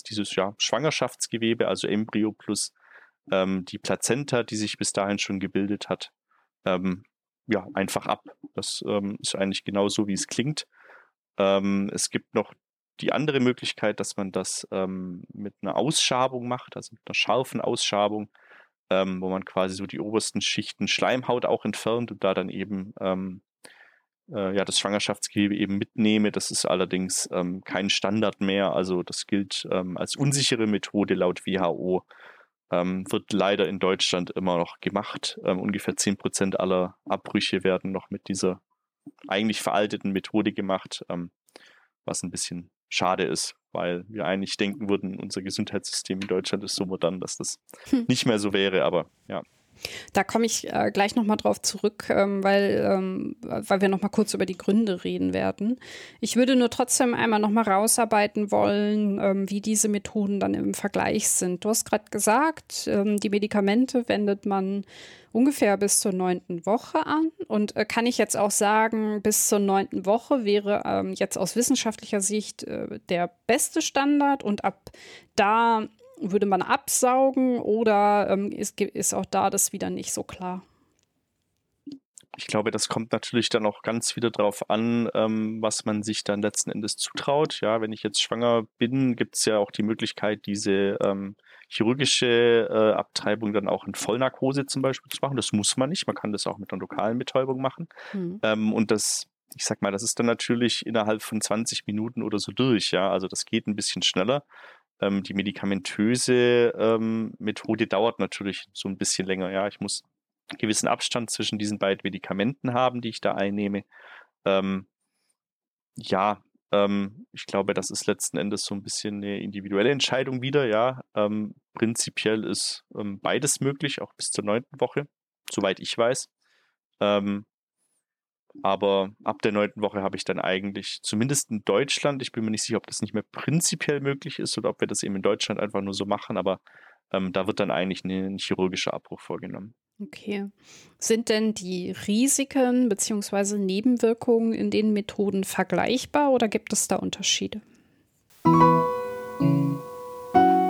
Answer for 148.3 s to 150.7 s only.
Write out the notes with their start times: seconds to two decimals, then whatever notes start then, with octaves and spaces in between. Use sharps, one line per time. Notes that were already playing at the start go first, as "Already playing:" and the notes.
148.45 E3 B3 E4 B5
148.53 C#6
148.60 B4 B5
149.40 C#3 E3 C#4
150.34 F#3 C#4 E4 F#4 F#5